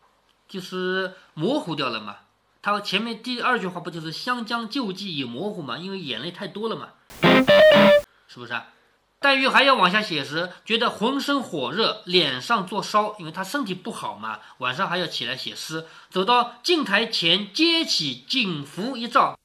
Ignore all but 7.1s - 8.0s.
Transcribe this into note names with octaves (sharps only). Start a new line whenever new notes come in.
F3 G#3 C4
G2 D5
D#5
D3 G#3 D5